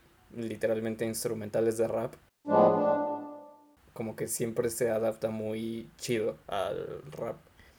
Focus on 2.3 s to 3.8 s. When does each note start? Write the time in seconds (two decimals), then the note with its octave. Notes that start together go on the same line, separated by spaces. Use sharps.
2.47 A2 F3 G#3 B3 D4
2.75 D4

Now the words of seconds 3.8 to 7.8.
como que siempre se adapta muy chido al rap.